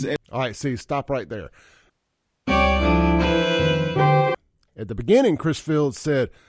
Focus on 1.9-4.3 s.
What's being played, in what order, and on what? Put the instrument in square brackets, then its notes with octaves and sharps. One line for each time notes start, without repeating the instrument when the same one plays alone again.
[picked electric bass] C#2 G3 C4 [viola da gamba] G4 C#5 D5
[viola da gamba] F2 D4 [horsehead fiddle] E4
[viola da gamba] E3 B4 C5
[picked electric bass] F2 D#3
[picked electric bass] D3 [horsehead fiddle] G4 C5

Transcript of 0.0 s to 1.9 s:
All right, see, stop right there.